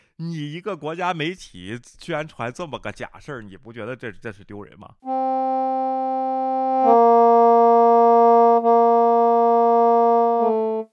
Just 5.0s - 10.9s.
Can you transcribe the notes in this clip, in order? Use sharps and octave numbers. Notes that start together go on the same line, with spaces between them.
C4
A#3
A#3
A3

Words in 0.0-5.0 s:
你一个国家媒体宣传这么个假事儿，你不觉得这这是丢人吗？